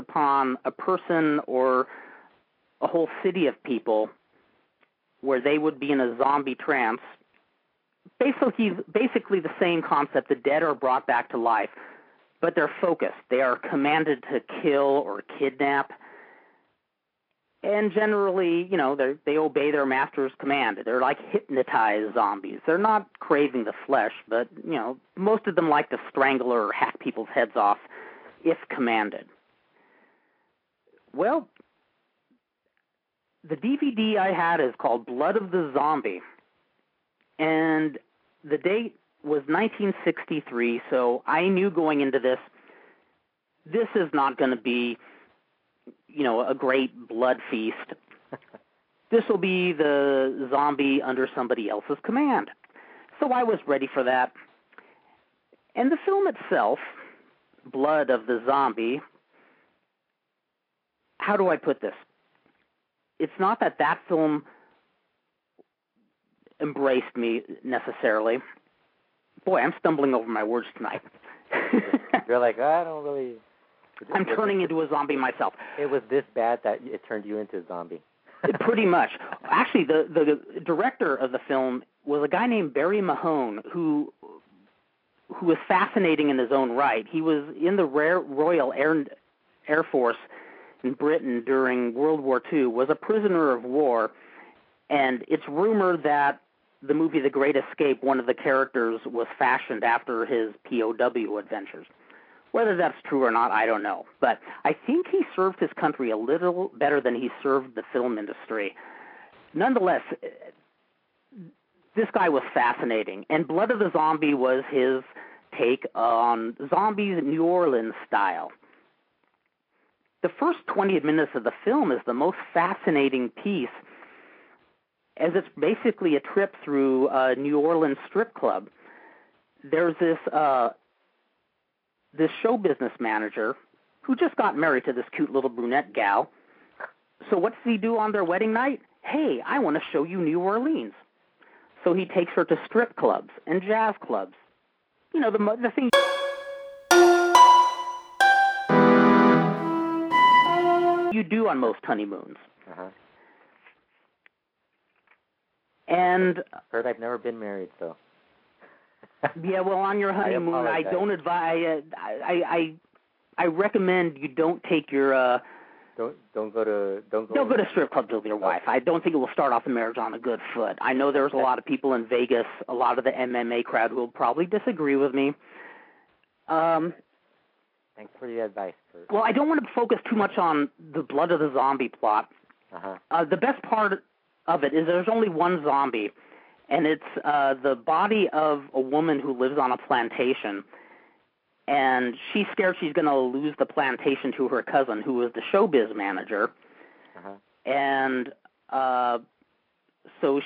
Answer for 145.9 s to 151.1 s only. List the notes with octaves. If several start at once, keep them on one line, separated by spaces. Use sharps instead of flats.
C#5
F4
B5
G5
E3 G3 G#3 B3
E4
B5
F4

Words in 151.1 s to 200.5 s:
you do on most honeymoons. Uh-huh. And Heard I've never been married, so. yeah, well, on your honeymoon, I, apologize. don't advise. I, I, I I recommend you don't take your uh Don't don't go to don't go. don't go to strip clubs with your wife. I don't think it will start off the marriage on a good foot. I know there's a lot of people in Vegas, a lot of the MMA crowd who will probably disagree with me. Um, Thanks for the advice, Kurt. well, I don't want to focus too much on the blood of the zombie plot. Uh-huh. Uh, the best part of it is there's only one zombie, and it's uh, the body of a woman who lives on a plantation. And she's scared she's going to lose the plantation to her cousin, who is the showbiz manager. Uh-huh. And uh, so